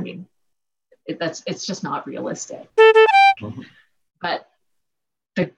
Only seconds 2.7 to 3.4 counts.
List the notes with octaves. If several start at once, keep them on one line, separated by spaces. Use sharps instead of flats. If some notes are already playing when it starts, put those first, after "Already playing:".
A4
A4
A5
G5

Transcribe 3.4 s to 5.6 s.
Mm-hmm. But the